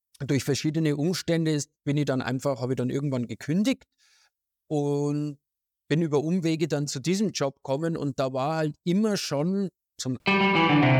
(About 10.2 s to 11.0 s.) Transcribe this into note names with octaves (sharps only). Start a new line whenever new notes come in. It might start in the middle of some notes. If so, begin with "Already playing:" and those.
G3
G3
E3
D3
C3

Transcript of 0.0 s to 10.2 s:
durch verschiedene Umstände bin ich dann einfach, habe ich dann irgendwann gekündigt und bin über Umwege dann zu diesem Job gekommen und da war halt immer schon zum